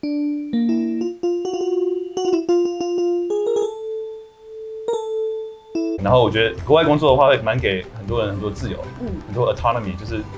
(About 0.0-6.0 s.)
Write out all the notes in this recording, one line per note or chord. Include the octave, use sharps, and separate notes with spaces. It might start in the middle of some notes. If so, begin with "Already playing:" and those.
D4
A#3
E4
F4
F4
F#4
F4
F#4
F#4
F4
E4
F4
F4
F4
F4
G#4
A#4
G#4
A4
A#4
A4
E4